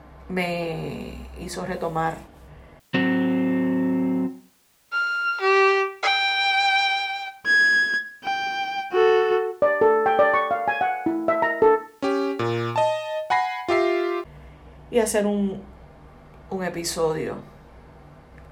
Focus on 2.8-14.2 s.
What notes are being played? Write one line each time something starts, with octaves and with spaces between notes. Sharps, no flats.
F#3 C4
F6
G4
G5
G#6
G5
F#4 A4
D5
A4
G5
D5
C#6
F5
G#5
F#5
E4
E5
A#5
A4
C#4 G4
A#2
D#5 A5
F#5 G#5 B5 A#6 C7
F4 G4 E5 C7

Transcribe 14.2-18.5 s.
y hacer un, un episodio.